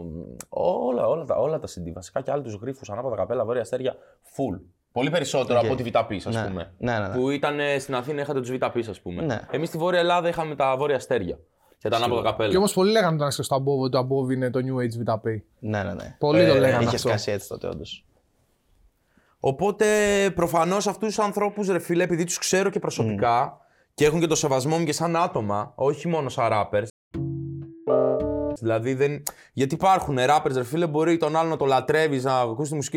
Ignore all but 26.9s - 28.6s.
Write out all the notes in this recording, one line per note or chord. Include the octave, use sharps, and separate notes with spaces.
F2 C#3 E4
C3 A4 D5 D#5
D1 D4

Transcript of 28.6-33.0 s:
Δηλαδή δεν... Γιατί υπάρχουν rappers, ρε φίλε, μπορεί τον άλλο να το λατρεύεις, να ακούσεις τη μουσική